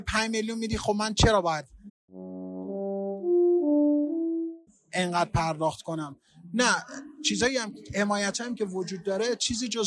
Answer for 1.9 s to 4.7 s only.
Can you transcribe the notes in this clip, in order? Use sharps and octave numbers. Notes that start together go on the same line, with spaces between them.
F#2
G3
F4
D4
E4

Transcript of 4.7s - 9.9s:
انقدر پرداخت کنم؟ نه چیزایی هم حمایت هم که وجود داره چیزی جز